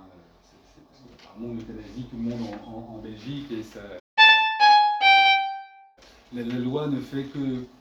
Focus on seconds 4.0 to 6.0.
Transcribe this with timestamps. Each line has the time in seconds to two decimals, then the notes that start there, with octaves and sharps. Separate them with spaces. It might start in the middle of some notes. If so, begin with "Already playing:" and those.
4.18 A5
4.60 G#5
5.02 G5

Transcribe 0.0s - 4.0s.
hein. C'est- on euthanasie tout le monde en, Belgique et